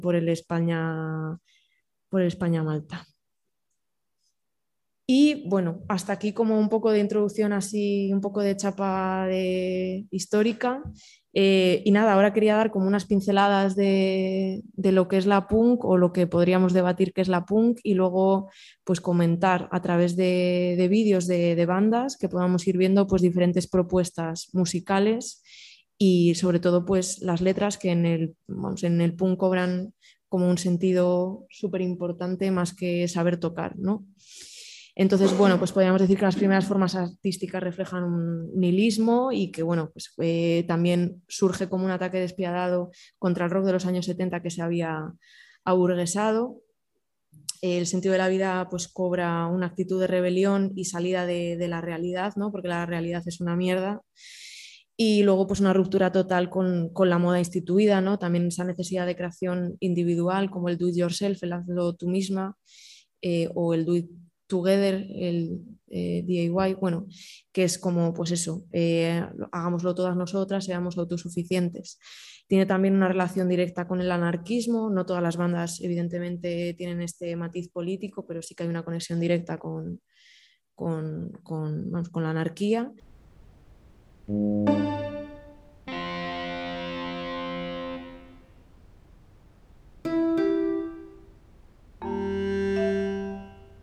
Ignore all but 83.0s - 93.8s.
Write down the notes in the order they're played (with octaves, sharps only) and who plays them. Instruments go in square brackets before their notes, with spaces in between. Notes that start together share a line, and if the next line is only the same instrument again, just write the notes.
[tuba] G#2
[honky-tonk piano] D4
[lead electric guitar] C4 F4
[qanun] E4
G4
[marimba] F2 A#3 [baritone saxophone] G3
[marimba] E5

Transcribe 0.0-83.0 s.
por el España por España-Malta. Y bueno, hasta aquí como un poco de introducción así, un poco de chapa de, histórica. Eh, y nada, ahora quería dar como unas pinceladas de, lo que es la punk o lo que podríamos debatir que es la punk y luego pues comentar a través de, vídeos de, bandas que podamos ir viendo pues diferentes propuestas musicales y sobre todo pues las letras que en el, en el punk cobran como un sentido súper importante más que saber tocar, ¿no? Entonces, bueno, pues podríamos decir que las primeras formas artísticas reflejan un nihilismo y que, bueno, pues eh, también surge como un ataque despiadado contra el rock de los años 70 que se había aburguesado. El sentido de la vida pues cobra una actitud de rebelión y salida de, de la realidad, ¿no? Porque la realidad es una mierda y luego pues una ruptura total con, con, la moda instituida, ¿no? También esa necesidad de creación individual como el do it yourself, el hazlo tú misma eh, o el do it together, el eh, DIY, bueno, que es como pues eso, eh, hagámoslo todas nosotras, seamos autosuficientes. Tiene también una relación directa con el anarquismo, no todas las bandas evidentemente tienen este matiz político, pero sí que hay una conexión directa con, con, con, con la anarquía